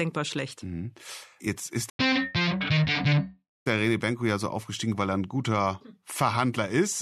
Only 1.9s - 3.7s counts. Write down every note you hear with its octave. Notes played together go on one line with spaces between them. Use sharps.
C4
F3
D#3
D3
D3